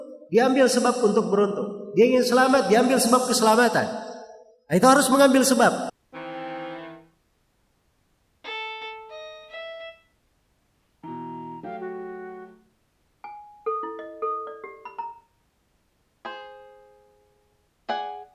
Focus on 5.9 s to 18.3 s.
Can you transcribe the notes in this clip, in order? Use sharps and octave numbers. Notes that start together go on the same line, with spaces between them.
D#3 E3 C4
A4
D#5
E5
B2 E3 A#5
F#3 A3 G4 F5
F#4
G#5
A4
E4
D#5
A4
D5
G4
B5
A#5
G#4 C5
G#4 D5 F#5 G#5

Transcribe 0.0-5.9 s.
dia ambil sebab untuk beruntung. Dia ingin selamat, dia ambil sebab keselamatan. Nah, itu harus mengambil sebab.